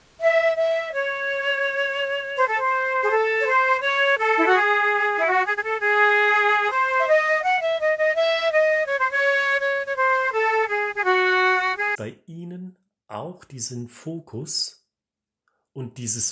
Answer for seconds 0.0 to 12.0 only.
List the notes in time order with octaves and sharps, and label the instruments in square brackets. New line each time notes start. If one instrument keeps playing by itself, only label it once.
[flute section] E5
E5
C#5
C5
A4
C5
G#4
A4
C#5
C5
C#5
A4
E4
F#4
G#4
E4
F#4
G#4
G#4
A4
G#4
C5
E5
D#5
F#5
E5
D#5
D#5
E5
D#5
C#5
C5
C#5
C#5
C#5
C5
A4
G#4
G#4
F#4
G#4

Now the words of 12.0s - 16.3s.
bei Ihnen auch diesen Fokus und dieses